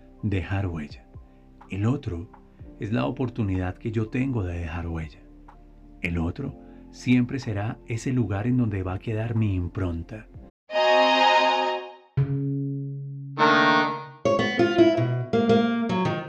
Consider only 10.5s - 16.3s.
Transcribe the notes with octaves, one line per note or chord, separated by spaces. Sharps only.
C4 F#4 D#5 G#5 A#5
C#3
D#3 A3 A#3 D4 A#4
C#5
B3
F4
E4
B2
A#3
A#3
F#3
D#3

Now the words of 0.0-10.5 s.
dejar huella. El otro es la oportunidad que yo tengo de dejar huella. El otro siempre será ese lugar en donde va a quedar mi impronta,